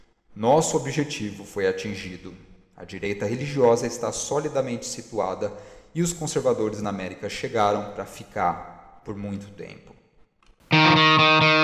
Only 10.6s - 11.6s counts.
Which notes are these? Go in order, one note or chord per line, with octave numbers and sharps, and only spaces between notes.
D#3
F3
D#3
D#3
D#3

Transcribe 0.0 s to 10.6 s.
Nosso objetivo foi atingido. A direita religiosa está solidamente situada e os conservadores na América chegaram para ficar por muito tempo.